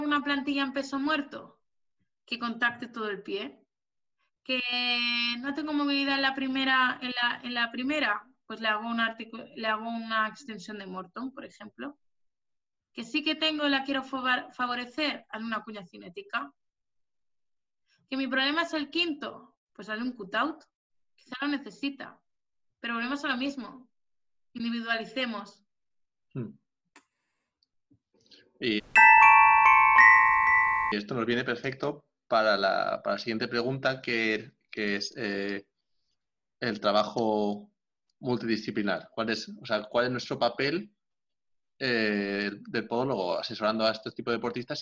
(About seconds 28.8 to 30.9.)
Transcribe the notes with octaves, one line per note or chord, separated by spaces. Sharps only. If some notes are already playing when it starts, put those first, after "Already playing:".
A5 A#5 G6 A6 B6 E7
A5 C#6 D7 E7
C6 C#7 D7
C6 A#6 B6
B6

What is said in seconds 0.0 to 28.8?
una plantilla en peso muerto? Que contacte todo el pie. Que no tengo movilidad en la primera, en la, en la primera, pues le hago, una extensión de Morton, por ejemplo. Que sí que tengo y la quiero favorecer, hazle una cuña cinética. Que mi problema es el quinto, pues hazle un cutout. Quizá lo necesita. Pero volvemos a lo mismo. Individualicemos. Hmm. Y